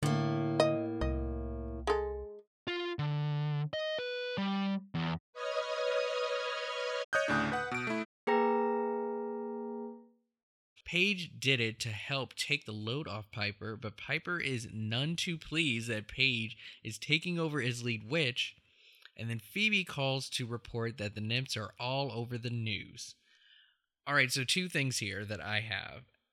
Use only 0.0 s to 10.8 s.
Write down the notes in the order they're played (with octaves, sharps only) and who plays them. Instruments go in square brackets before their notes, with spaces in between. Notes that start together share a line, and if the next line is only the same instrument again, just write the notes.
[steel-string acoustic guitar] A2 A#3 [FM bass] D3
[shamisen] D#5
[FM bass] C2 [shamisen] D#5
[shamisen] G#3 A4
[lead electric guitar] F4
D3
D#5
B4
G3
E2
[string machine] B4 C#5 D#5 D#6 F6 G#6
[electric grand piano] C#5 D#5 D#6 F#6 G6
D2 A2 C#3 D4
B4 F#5
B2 D7
A3 E4
[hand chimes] A#3 G#4 B4 G5 A#5 A#6